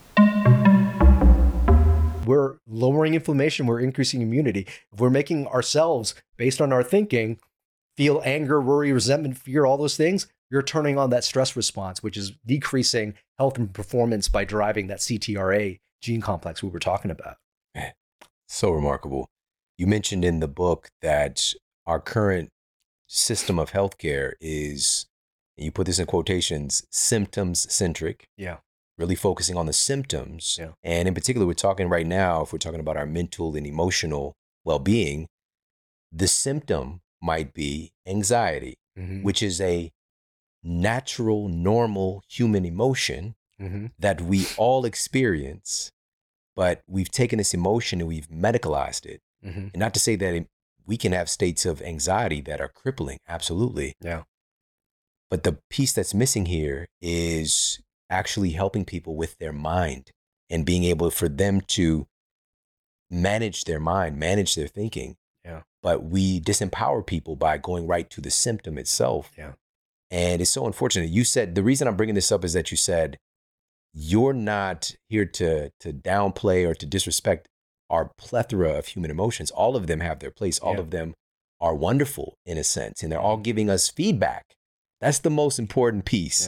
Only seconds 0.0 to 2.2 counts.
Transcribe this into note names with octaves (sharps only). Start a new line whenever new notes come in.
G#3
B2
G3
C2
A#1
D#2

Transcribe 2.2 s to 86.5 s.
We're lowering inflammation, we're increasing immunity. If we're making ourselves, based on our thinking, feel anger, worry, resentment, fear, all those things, you're turning on that stress response, which is decreasing health and performance by driving that CTRA gene complex we were talking about. So remarkable. You mentioned in the book that our current system of healthcare is, and you put this in quotations, symptoms centric. Yeah. Really focusing on the symptoms. Yeah. And in particular, we're talking right now, if we're talking about our mental and emotional well being, the symptom might be anxiety, Mm-hmm. which is a natural, normal human emotion Mm-hmm. that we all experience, but we've taken this emotion and we've medicalized it. Mm-hmm. And not to say that it- we can have states of anxiety that are crippling, absolutely. Yeah. But the piece that's missing here is actually helping people with their mind and being able for them to manage their mind, manage their thinking. Yeah. But we disempower people by going right to the symptom itself. Yeah. And it's so unfortunate. You said the reason I'm bringing this up is that you said you're not here to to downplay or to disrespect our plethora of human emotions. All of them have their place. All Yeah. of them are wonderful in a sense, and they're all giving us feedback. That's the most important piece.